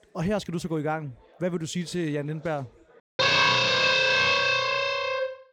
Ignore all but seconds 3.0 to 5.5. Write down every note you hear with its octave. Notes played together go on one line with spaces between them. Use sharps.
C5 C#5